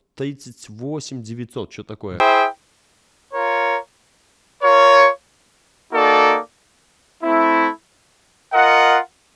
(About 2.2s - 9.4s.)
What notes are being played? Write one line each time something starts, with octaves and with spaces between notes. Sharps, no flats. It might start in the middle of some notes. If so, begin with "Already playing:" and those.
Already playing: E4 G#4 C5 E5 G5
F4 A#4 C#5
F4 A#4 C#5
A#3 D#4 F#4 A4 D5
A3 C4 E4
F4 A#4 D#5 F#5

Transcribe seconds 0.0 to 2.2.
38 900, что такое.